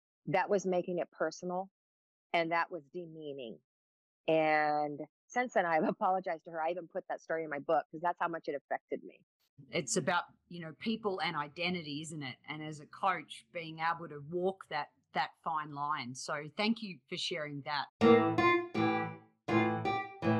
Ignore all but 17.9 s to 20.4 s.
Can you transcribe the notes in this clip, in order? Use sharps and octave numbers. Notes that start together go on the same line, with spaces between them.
A2 E3 A#3
F4
A2 E3 G4
A2 E3 F4
G4
A2 E3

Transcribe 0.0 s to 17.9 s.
That was making it personal and that was demeaning. And since then, I've apologized to her. I even put that story in my book because that's how much it affected me. It's about, you know, people and identity, isn't it? And as a coach, being able to walk that that fine line. So thank you for sharing that.